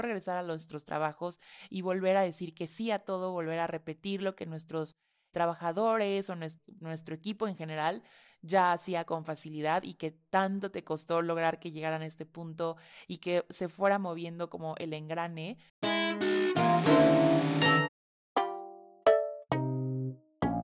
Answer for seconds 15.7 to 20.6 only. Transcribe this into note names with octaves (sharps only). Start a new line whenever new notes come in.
G#3 E4
F#4 C6
E3 G#3 A#3 F4 G4
D3 D#3 A#3 C#4 E4 C5
E3 A4 A#5
G3 F4 G4
A4 D5 E5
C3 D#4
A#1 C#4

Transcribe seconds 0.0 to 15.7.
regresar a nuestros trabajos y volver a decir que sí a todo, volver a repetir lo que nuestros trabajadores o nuestro equipo en general ya hacía con facilidad y que tanto te costó lograr que llegaran a este punto y que se fuera moviendo como el engrane.